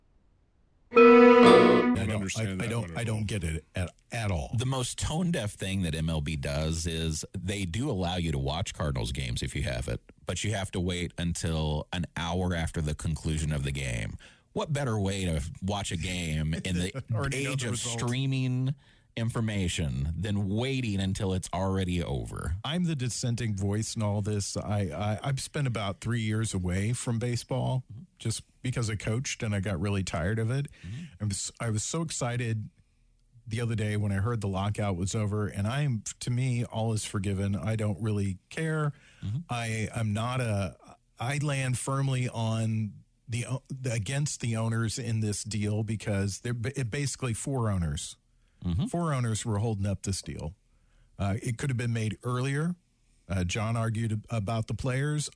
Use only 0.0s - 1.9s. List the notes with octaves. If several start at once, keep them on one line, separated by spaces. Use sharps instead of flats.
B3 A#4 E6 D#7
B1 A#2 D6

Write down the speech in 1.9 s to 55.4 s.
Don't I don't, understand I, I don't, I don't get it at, at all. The most tone deaf thing that MLB does is they do allow you to watch Cardinals games if you have it, but you have to wait until an hour after the conclusion of the game. What better way to watch a game in the age the of streaming information than waiting until it's already over? I'm the dissenting voice in all this. I, I I've spent about three years away from baseball just because I coached and I got really tired of it. Mm-hmm. I was I was so excited the other day when I heard the lockout was over, and I am to me all is forgiven. I don't really care. Mm-hmm. I I'm not a. I land firmly on the against the owners in this deal because they're ba- basically four owners. Four owners were holding up this deal. Uh, it could have been made earlier. Uh, John argued about the players.